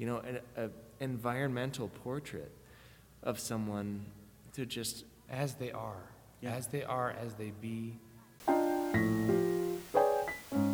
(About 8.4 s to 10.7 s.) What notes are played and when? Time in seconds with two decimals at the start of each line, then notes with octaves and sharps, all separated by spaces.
8.47 D4 F4 D#5 F5 G5 A#5
8.94 A#1 A2 A#6 B6
9.29 F3 F4 G4
9.94 G#4 B4 C#5 D5 G5 G#5
10.28 B6
10.52 G#2 C#4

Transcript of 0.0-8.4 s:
know, an a environmental portrait of someone to just as they are, Yeah. as they are, as they be.